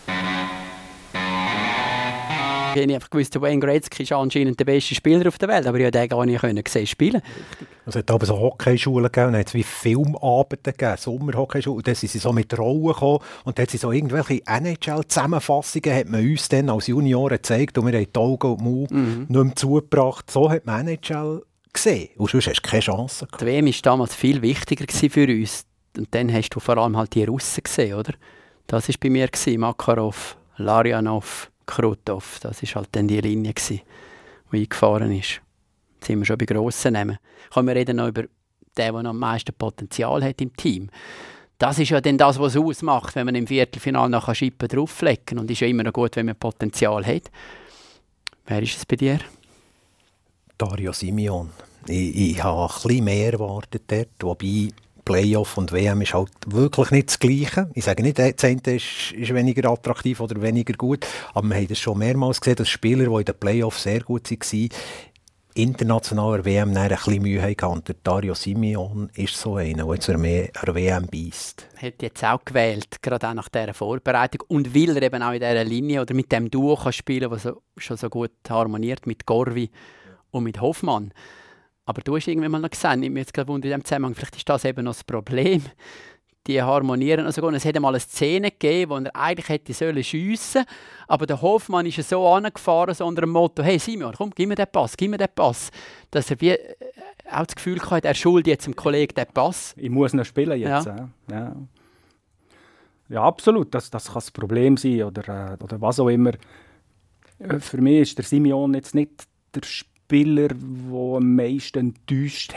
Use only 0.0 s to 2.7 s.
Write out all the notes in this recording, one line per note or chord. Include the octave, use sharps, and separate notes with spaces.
F#2
F#2
F#2
A#2
G#2
A#2
B2
D#3
C#3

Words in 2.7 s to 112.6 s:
Ich habe einfach gewusst, Wayne Gretzky ist anscheinend der beste Spieler auf der Welt, aber ich habe den gar nicht können sehen spielen. Also es hat aber so Hockeyschulen gegeben, dann hat es wie Filmabende gegeben, Sommerhockeyschulen, und dann sind sie so mit Rollen gekommen und dann sie so irgendwelche NHL-Zusammenfassungen hat man uns dann als Junioren gezeigt und wir haben die Augen und Mund mhm. nicht mehr zugebracht. So hat man NHL gesehen und sonst hast du keine Chance gehabt. Die WM war damals viel wichtiger für uns und dann hast du vor allem halt die Russen gesehen, oder? Das war bei mir, gewesen, Makarov, Larionov, Krutov. Das war halt dann die Linie, die eingefahren ist. Jetzt sind wir schon bei grossen Namen. Können wir reden noch über den, der am meisten Potenzial hat im Team. Das ist ja dann das, was es ausmacht, wenn man im Viertelfinale nachher Schippen drauflegen Und ist ja immer noch gut, wenn man Potenzial hat. Wer ist es bei dir? Dario Simeon. Ich, ich habe ein bisschen mehr erwartet dort, wobei Playoff und WM ist halt wirklich nicht das Gleiche. Ich sage nicht, das eine ist, ist weniger attraktiv oder weniger gut, aber wir haben das schon mehrmals gesehen, dass Spieler, die in den Playoffs sehr gut waren, internationaler WM ein bisschen Mühe hatten. Und der Dario Simeon ist so einer, der jetzt an WM beißt. Hat jetzt auch gewählt, gerade auch nach dieser Vorbereitung. Und weil er eben auch in dieser Linie oder mit dem Duo kann spielen kann, das schon so gut harmoniert mit Gorvi und mit Hoffmann. Aber du hast irgendwann mal noch gesehen, ich mir jetzt gerade in diesem Zusammenhang, vielleicht ist das eben noch das Problem. Die harmonieren also gut. Es hätte mal eine Szene gegeben, wo er eigentlich hätte sollen schiessen aber der Hoffmann ist so angefahren, so unter dem Motto, hey Simon, komm, gib mir den Pass, gib mir den Pass. Dass er wie äh, auch das Gefühl hatte, er schuldet jetzt dem Kollegen den Pass. Ich muss noch spielen jetzt. Ja, ja. ja absolut, das, das kann das Problem sein oder, äh, oder was auch immer. Äh, für mich ist der Simeon jetzt nicht der Spieler, Spieler, der am meisten enttäuscht